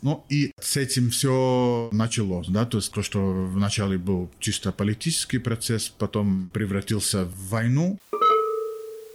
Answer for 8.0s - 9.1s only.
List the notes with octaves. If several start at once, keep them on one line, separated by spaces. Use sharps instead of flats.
G#4
A#4
A4